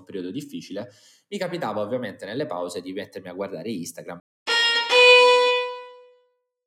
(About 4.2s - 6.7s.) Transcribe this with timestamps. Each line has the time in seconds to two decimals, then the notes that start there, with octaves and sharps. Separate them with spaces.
4.47 A#4
4.89 B4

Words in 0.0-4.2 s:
un periodo difficile, mi capitava ovviamente nelle pause di mettermi a guardare Instagram